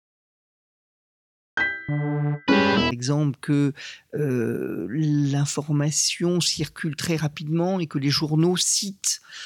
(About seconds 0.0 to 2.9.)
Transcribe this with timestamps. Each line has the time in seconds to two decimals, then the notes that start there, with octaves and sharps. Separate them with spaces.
1.57 G6 B6
1.88 D3
2.48 G3 G#3 C#4 G4 B4
2.77 E1 E4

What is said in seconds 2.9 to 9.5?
exemple, que euh, l'information circule très rapidement et que les journaux citent.